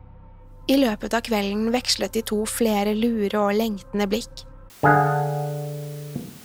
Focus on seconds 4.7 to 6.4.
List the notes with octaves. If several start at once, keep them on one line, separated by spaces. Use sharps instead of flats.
D3 G#4 F5 F#5